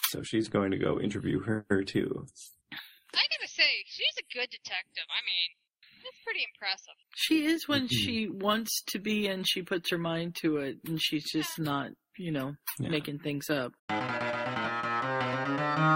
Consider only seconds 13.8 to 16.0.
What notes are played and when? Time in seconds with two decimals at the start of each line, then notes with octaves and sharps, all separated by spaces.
13.89 G#2
14.01 B2
14.09 A#2
14.21 A#2
14.33 A#2
14.46 B2
14.56 A2
14.64 A#2
14.83 A#2
15.02 C3
15.21 B2
15.33 C3
15.45 C#3
15.58 D3
15.77 D#3